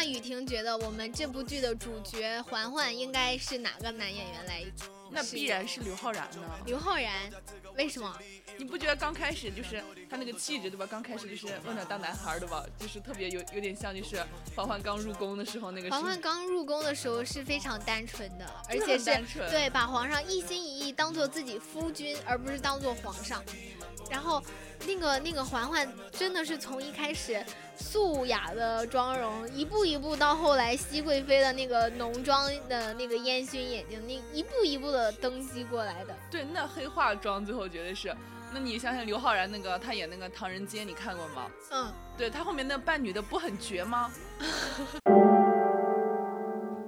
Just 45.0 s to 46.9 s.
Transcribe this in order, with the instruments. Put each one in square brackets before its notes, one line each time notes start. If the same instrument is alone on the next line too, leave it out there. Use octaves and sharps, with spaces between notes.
[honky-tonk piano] F#3 G#3 A3 G4 D5 F5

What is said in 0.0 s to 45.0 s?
那雨婷觉得我们这部剧的主角环环应该是哪个男演员来？那必然是刘昊然呢。刘昊然，为什么？你不觉得刚开始就是他那个气质对吧？刚开始就是忘点大男孩对吧？就是特别有有点像就是环环刚入宫的时候那个。环环刚入宫的时候是非常单纯的，而且是对把皇上一心一意当做自己夫君，而不是当做皇上。然后，那个那个嬛嬛真的是从一开始素雅的妆容，一步一步到后来熹贵妃的那个浓妆的那个烟熏眼睛，那一步一步的登基过来的。对，那黑化妆最后绝对是。那你想想刘昊然那个，他演那个《唐人街》，你看过吗？嗯。对他后面那扮女的不很绝吗？